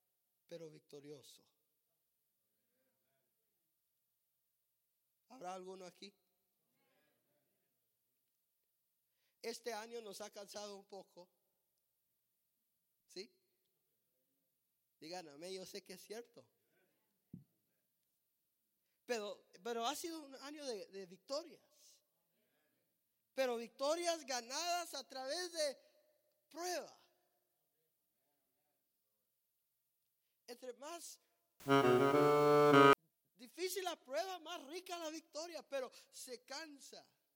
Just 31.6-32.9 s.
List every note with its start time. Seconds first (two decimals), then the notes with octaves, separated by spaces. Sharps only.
31.69 C#3
31.83 B2
31.99 C#3
32.13 D3
32.72 C#3